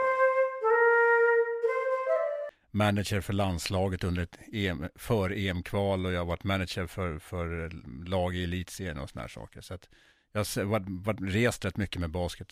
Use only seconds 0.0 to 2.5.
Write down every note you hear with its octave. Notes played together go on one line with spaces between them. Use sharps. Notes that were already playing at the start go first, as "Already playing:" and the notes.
Already playing: C5
A4
A#4
A#4
C5
C5
E5
D5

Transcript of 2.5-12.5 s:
manager för landslaget under ett EM, för EM-kval och jag har varit manager för, för lag i elitserien och såna här saker. Så att jag har varit, varit, rest rätt mycket med basket.